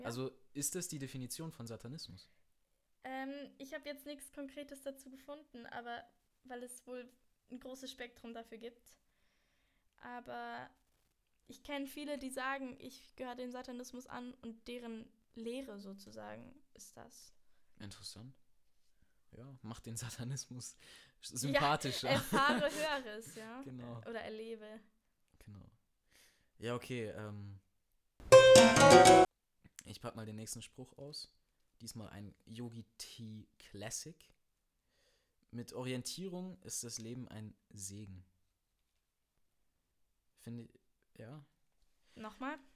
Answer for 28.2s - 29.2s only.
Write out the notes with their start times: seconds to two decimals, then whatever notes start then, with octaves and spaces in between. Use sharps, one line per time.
28.32 C5
28.55 A3 A#3
28.76 D#3 C#4
28.90 C3 F3 F#3
29.05 E3 F#3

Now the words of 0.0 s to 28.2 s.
Also ist das die Definition von Satanismus? Ähm, ich habe jetzt nichts Konkretes dazu gefunden, aber weil es wohl ein großes Spektrum dafür gibt. Aber ich kenne viele, die sagen, ich gehöre dem Satanismus an und deren Lehre sozusagen ist das. Interessant. Ja, macht den Satanismus sympathischer. Erfahre Höheres, ja. Genau. Oder erlebe. Genau. Ja, okay. Ähm,